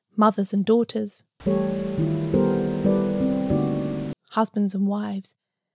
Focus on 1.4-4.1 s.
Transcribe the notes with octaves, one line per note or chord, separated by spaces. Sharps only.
E3 G3 A3 G4 A4 C#5
D#3 E4 F4
G3 B3 G4 A4 A#4 C5
G3 E4 A4 B4 D5
C4
D3 A3 A#3 D#4 F#4 D5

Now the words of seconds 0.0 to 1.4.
mothers and daughters,